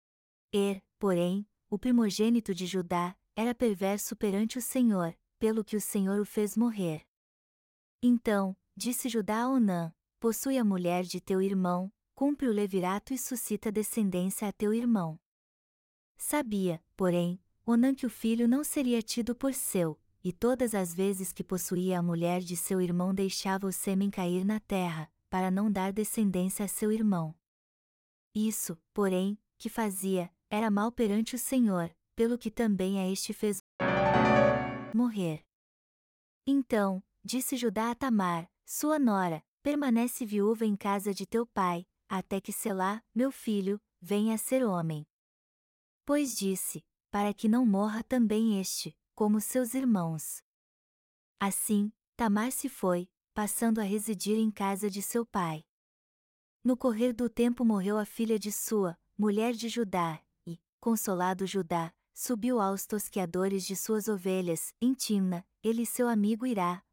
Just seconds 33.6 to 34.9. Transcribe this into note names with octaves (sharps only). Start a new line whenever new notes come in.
C#2 B2 F#3 C#5
D5
G5
A5
C#2 B2 A3 C#4 F#5
D5
C#5